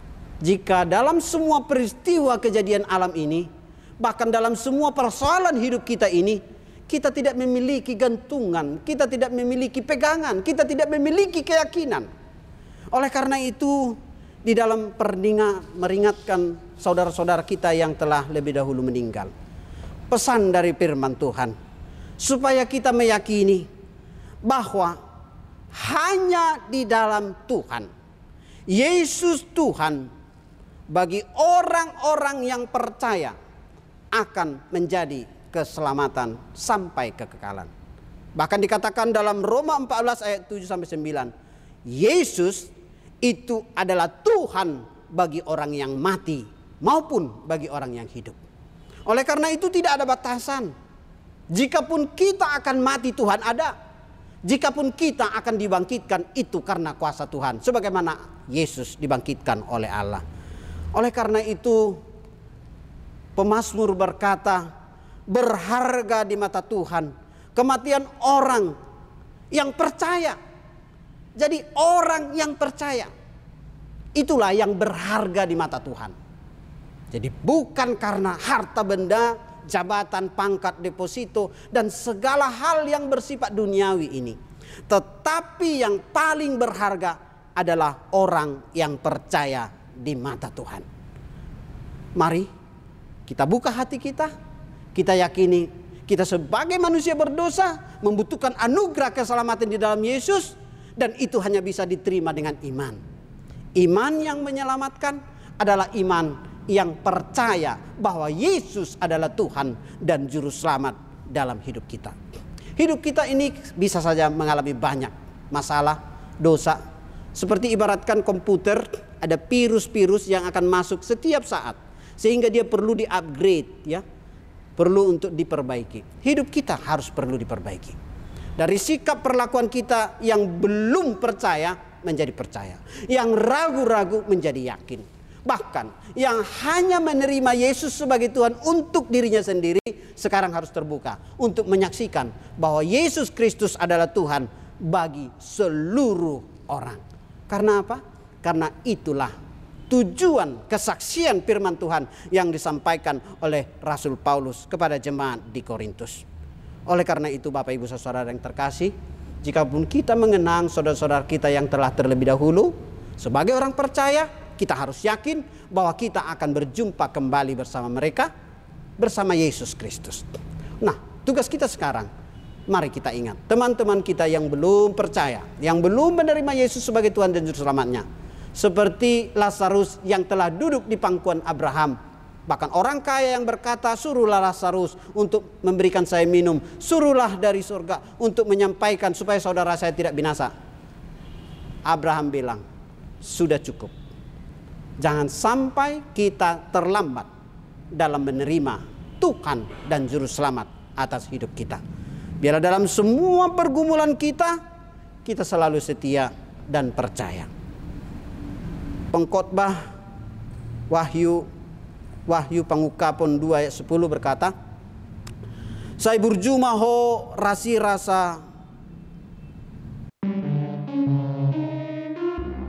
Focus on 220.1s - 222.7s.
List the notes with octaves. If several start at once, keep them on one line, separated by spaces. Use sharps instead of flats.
G3
D3
C#4
C#3
D#4
F4
C2